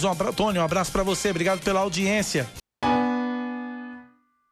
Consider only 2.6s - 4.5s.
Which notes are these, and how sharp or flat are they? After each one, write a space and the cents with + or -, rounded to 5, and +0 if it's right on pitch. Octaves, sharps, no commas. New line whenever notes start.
B3 -5 D4 +0 G#5 +0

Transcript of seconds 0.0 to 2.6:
Um abraço, Tony, um abraço para você. Obrigado pela audiência.